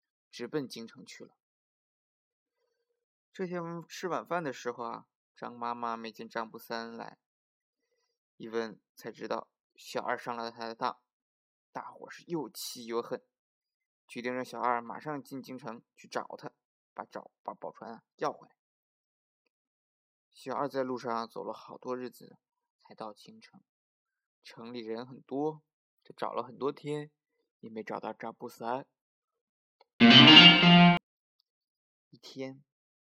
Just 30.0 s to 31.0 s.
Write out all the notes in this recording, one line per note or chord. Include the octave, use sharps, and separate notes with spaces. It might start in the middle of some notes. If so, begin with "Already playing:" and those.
A#2
C3
D3
D#3
F3
F3